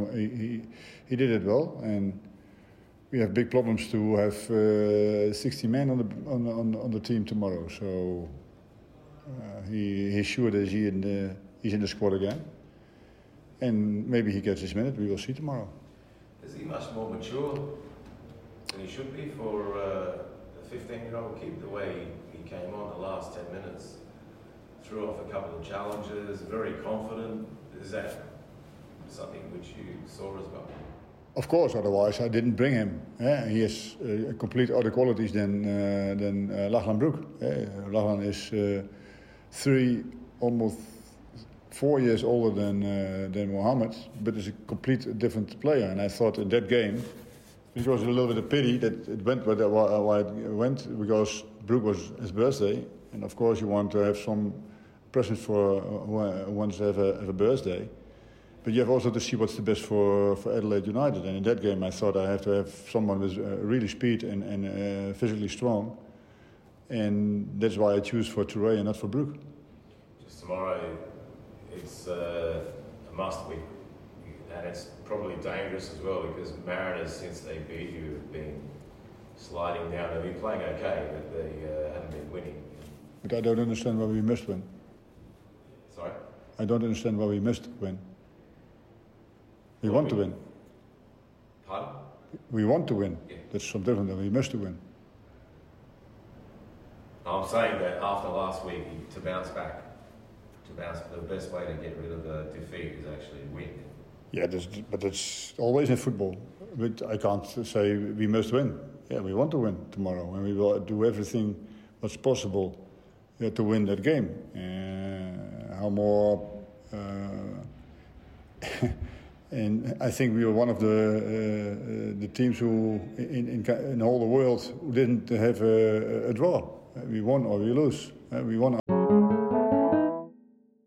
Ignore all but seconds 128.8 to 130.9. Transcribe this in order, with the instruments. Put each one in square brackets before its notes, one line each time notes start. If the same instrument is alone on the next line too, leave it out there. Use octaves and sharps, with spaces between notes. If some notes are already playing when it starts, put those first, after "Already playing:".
[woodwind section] C#3 [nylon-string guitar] F#3
[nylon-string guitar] G#3
[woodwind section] C#3
[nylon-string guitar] A3
[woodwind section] A3 [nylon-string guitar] B3
[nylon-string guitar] C#4
[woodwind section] E3
[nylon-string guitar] D#4